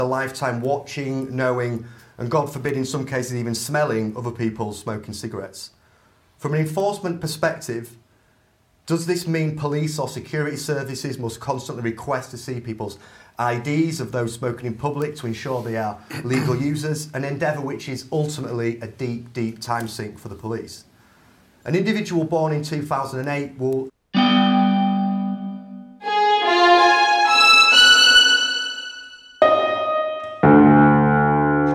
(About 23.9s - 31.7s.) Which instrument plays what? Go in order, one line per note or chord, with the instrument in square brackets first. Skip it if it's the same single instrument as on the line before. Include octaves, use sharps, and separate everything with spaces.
[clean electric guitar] G3 B3 G5
[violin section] G#4
F4
G#5
E6
F#6
[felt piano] D#5
D2